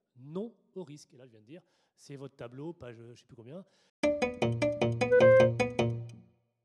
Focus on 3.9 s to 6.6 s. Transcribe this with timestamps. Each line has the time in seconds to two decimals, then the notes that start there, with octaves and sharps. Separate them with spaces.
4.04 D4
4.22 B3
4.42 A#2
4.62 D4
4.82 A#2
5.01 B3
5.11 B4
5.21 A#2 C5
5.40 A#2
5.60 B3
5.79 A#2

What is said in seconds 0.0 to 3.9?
non au risque. Et là, je viens de dire, c'est votre tableau, page je ne sais plus combien,